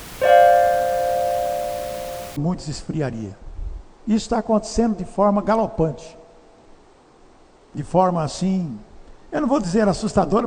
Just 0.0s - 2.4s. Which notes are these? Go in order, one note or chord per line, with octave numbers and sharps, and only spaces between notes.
C5 D5 F5